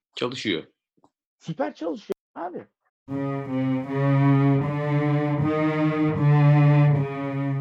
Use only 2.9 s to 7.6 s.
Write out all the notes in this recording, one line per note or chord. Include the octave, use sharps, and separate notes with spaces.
C#3
C3
C#3
D3
D#3
D3
C#3